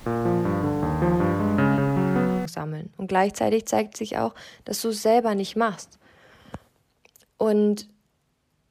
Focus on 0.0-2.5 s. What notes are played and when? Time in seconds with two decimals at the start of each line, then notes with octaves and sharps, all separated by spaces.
0.06 A#2
0.25 F3
0.45 G2
0.63 D3
0.83 D#2
1.02 F3
1.20 G2
1.39 G#3
1.58 C#3
1.78 C#3
1.96 F#3
2.16 B3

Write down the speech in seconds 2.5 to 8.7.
sammeln. Und gleichzeitig zeigt sich auch, dass du es selber nicht machst. Und